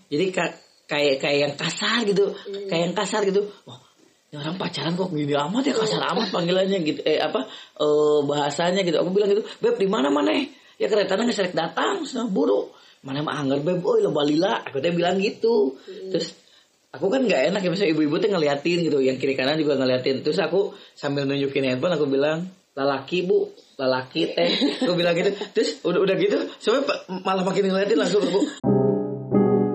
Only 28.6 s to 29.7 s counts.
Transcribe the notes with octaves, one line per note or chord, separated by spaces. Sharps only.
C3 G3 D4 G#4
B2 G3 D4 G#4